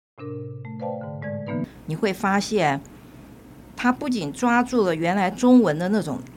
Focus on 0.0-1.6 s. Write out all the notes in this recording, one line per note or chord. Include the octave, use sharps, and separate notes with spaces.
A2 C3 D4 A#4
A3
B4 C5 D5 F5 G5 A5
G#2 D3
A2 G#3 D5 G#6
D3 E3 A#3 B3 D#4 B4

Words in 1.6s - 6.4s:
你会发现，它不仅抓住了原来中文的那种